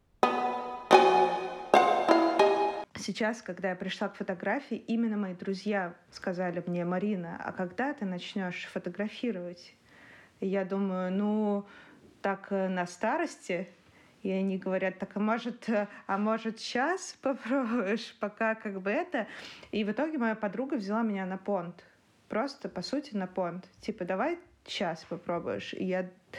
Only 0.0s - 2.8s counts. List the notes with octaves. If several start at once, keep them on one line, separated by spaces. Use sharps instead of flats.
B3
F3 F#4 G#5
C5 F5 F#5
E4 F5
G4 D#5 G#5